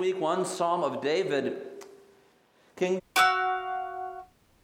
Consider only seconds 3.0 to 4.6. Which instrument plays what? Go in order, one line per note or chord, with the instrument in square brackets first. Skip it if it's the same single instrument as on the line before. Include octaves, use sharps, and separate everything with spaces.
[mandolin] F#4 F5 E6